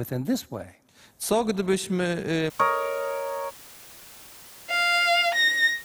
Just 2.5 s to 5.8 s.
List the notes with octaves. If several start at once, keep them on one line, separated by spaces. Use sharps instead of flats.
A#4 C#5 D#5
F5
A#6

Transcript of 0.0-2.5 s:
with in this way? Co gdybyśmy y,